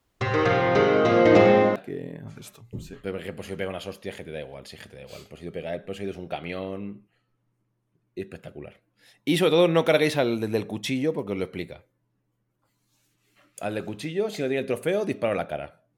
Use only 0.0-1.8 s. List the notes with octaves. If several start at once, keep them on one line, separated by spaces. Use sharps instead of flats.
C3
D#3
C3 F3
D#3 G#3
F3 A#3
D#4
G#3 C4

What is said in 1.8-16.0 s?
el que hace esto. Sí. Pero por si pega unas hostias que te da igual, sí que te da igual. Por si pega, el poseído es un camión. Espectacular. Y sobre todo no carguéis al del, cuchillo porque os lo explica. Al del cuchillo, si no tiene el trofeo, disparo la cara.